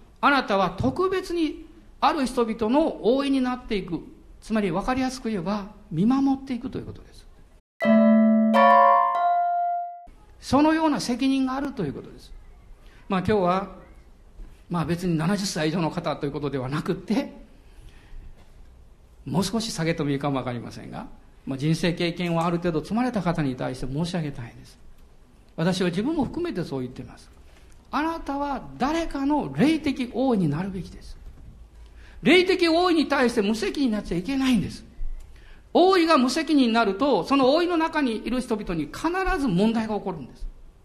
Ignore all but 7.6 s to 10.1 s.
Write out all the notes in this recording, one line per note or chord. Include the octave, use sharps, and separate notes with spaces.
A3 D5 E5 B6
C#5 F5 A#5 B5 C#6 A6
C6
F5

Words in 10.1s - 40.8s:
そのような責任があるということです。まあ今日は、まあ別に70歳以上の方ということではなくて、もう少し下げてもいいかもわかりませんが、まあ、人生経験をある程度積まれた方に対して申し上げたいです。私は自分も含めてそう言っています。あなたは誰かの霊的王になるべきです。霊的王位に対して無責任になっちゃいけないんです。王位が無責任になるとその王位の中にいる人々に必ず問題が起こるんです。